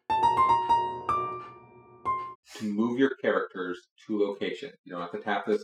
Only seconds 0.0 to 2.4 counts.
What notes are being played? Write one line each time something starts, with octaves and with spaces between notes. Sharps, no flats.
A5
A#5
C6
A#5
A#5
D6
C6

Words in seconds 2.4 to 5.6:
to move your characters to locations. You don't have to tap this.